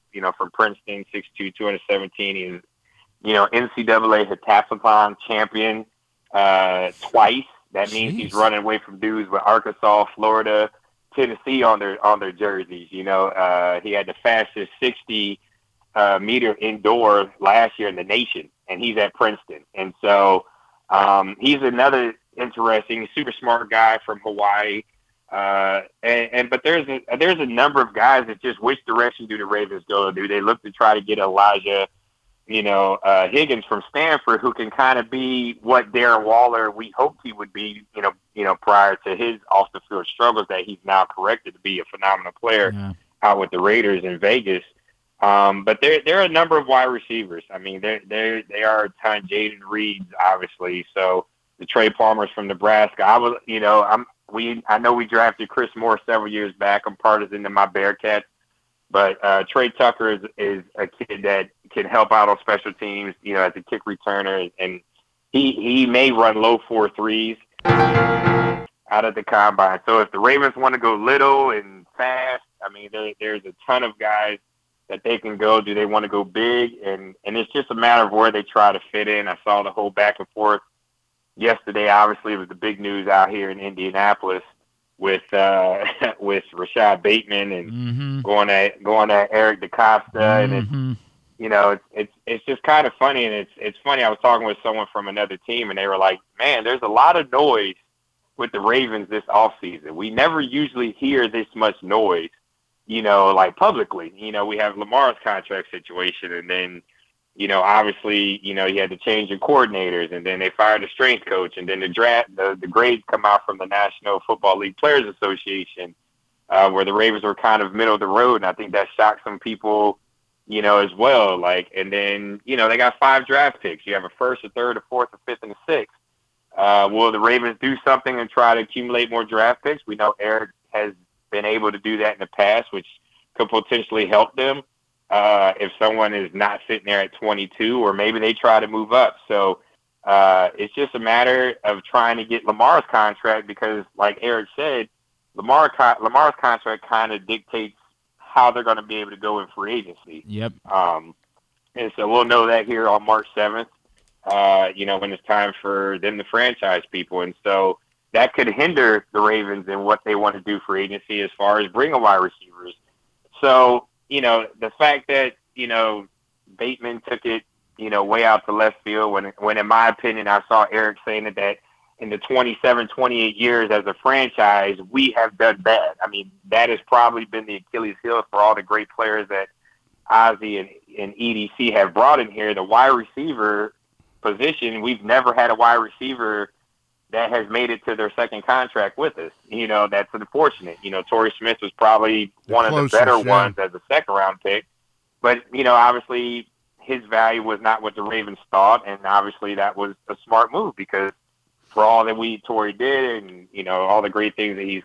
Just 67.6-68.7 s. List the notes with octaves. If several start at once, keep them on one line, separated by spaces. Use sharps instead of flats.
C2 A#2 F3 G5
G5
C2 A#2 F3 F5
C2 A#2 F3